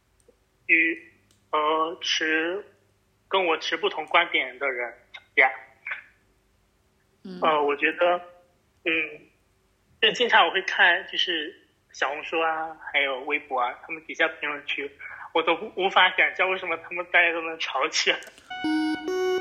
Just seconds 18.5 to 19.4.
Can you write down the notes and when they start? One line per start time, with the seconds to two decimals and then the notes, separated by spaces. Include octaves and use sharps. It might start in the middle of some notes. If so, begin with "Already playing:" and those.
Already playing: F#5
18.64 D#4
19.08 F#4 F#5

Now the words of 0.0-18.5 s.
与和持跟我持不同观点的人吵架。呃，我觉得，嗯，就经常我会看，就是小红书啊，还有微博啊，他们底下评论区，我都无法想象为什么他们大家都能吵起来。